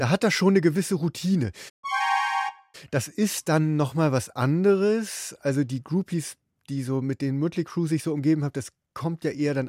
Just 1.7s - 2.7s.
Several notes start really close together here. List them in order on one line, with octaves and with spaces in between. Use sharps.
C#6 C6 G5 G#5 A#5